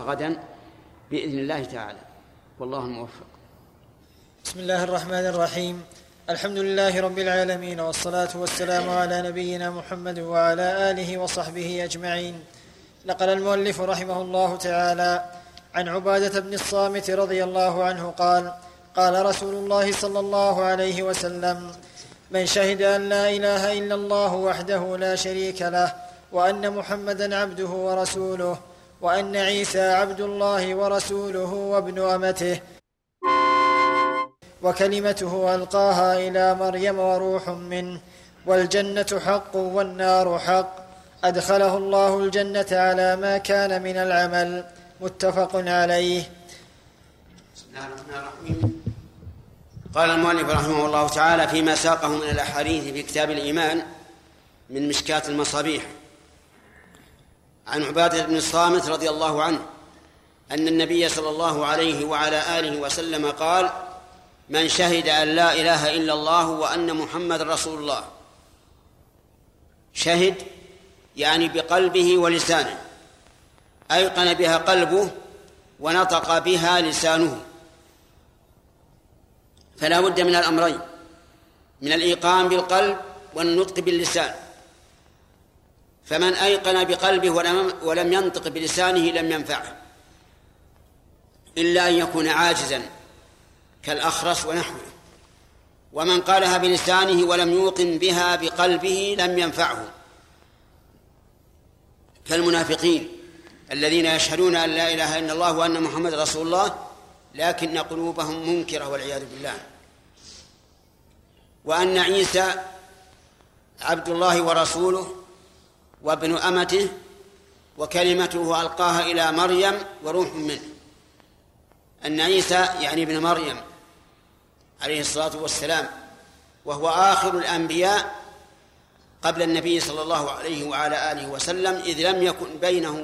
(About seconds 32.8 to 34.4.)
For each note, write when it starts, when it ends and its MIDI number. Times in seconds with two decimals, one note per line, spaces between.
33.24 34.21 48
33.24 34.21 62
33.24 34.21 66
33.24 34.21 84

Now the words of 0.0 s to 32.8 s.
غدا بإذن الله تعالى. والله الموفق. بسم الله الرحمن الرحيم. الحمد لله رب العالمين والصلاة والسلام على نبينا محمد وعلى آله وصحبه أجمعين. نقل المؤلف رحمه الله تعالى عن عبادة بن الصامت رضي الله عنه قال قال رسول الله صلى الله عليه وسلم من شهد أن لا إله إلا الله وحده لا شريك له وأن محمدا عبده ورسوله وأن عيسى عبد الله ورسوله وابن أمته